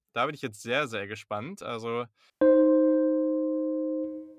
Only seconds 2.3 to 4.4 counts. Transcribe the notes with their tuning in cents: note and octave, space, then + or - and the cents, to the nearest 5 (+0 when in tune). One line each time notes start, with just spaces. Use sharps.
D#4 +0 C5 +0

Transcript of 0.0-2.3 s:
Da bin ich jetzt sehr, sehr gespannt. Also